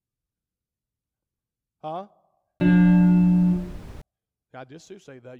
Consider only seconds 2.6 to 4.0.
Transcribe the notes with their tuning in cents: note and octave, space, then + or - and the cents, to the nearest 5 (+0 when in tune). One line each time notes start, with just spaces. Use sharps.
F3 +45 D4 +0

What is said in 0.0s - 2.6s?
Huh?